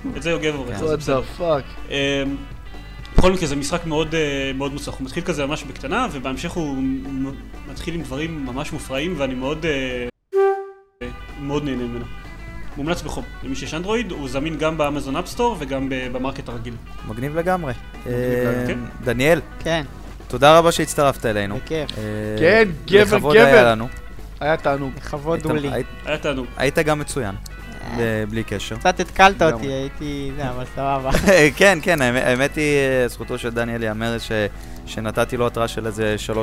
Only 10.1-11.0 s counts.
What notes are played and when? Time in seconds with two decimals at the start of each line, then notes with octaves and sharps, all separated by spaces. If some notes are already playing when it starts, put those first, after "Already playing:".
10.34 G4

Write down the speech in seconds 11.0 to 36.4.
מאוד נהנה ממנו. מומלץ בחום, למי שיש אנדרואיד, הוא זמין גם ב Amazon Appstore וגם ב- ב Market הרגיל. מגניב לגמרי. אה, דניאל, כן, תודה רבה שהצטרפת אלינו. בכיף. אה, כן, גבר, לכבוד גבר. היה לנו. היה תענוג. לכבוד הוא לי. היה תענוג. היית גם מצוין, אה, בלי קשר. קצת התקלת אותי. הייתי... זה, אבל סבבה. כן, כן, האמת- היא, אה, זכותו של דניאל ייאמר ש- שנתתי לו התראה של איזה